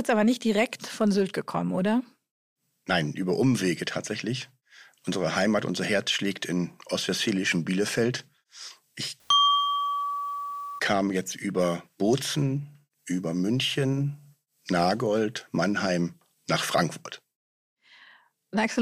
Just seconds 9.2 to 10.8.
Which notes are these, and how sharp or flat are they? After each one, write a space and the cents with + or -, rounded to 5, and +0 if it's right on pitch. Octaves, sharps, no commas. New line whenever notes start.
D6 -45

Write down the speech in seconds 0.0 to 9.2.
jetzt aber nicht direkt von Sylt gekommen, oder? Nein, über Umwege tatsächlich. Unsere Heimat, unser Herz schlägt in ostwestfälischen Bielefeld. Ich